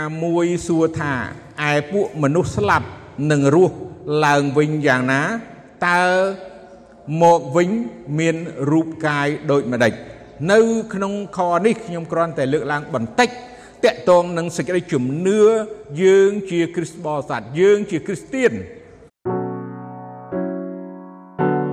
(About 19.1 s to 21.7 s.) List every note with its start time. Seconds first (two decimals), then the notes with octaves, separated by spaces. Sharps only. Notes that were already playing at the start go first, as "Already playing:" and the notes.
19.25 B2 F#3 C#4 F#4 A4
20.32 F#3 C#4 E4
21.39 D3 F#3 B3 F#4 A4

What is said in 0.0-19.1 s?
មួយសួរថាឯពួកមនុស្សស្លាប់នឹងរស់ឡើងវិញយ៉ាងណាតើមកវិញមានរូបកាយដូចម្ដេចនៅក្នុងខនេះខ្ញុំគ្រាន់តែលើកឡើងបន្តិចតកតងនឹងសេចក្តីជំនឿយើងជាគ្រិស្តបរិស័ទយើងជាគ្រីស្ទៀន